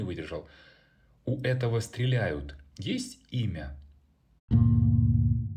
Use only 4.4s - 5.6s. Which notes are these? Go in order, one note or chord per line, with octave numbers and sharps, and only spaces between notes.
D2 G2 A#2 A#3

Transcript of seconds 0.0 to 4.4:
выдержал. У этого стреляют. Есть имя?